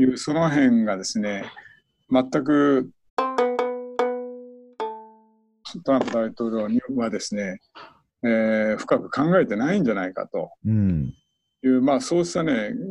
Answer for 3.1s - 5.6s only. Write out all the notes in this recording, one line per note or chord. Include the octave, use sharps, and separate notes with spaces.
C4
B3
B3
B3
A3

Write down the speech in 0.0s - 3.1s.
う、はい、その辺がですね、全く